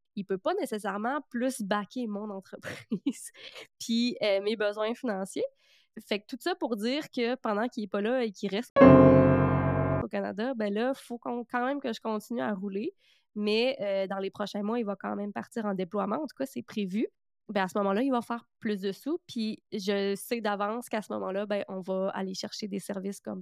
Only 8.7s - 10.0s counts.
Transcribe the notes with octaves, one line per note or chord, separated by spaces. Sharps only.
C#5
F#1 F#2 D3 C4 C5